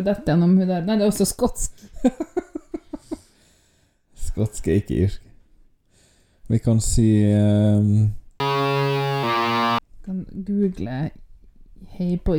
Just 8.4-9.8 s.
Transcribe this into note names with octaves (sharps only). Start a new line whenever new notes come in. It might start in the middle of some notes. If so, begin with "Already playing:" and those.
Already playing: C#3
A#2